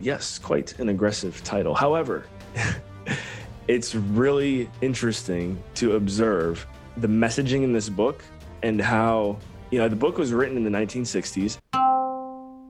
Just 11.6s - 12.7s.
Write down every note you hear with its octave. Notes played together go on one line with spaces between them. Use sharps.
C4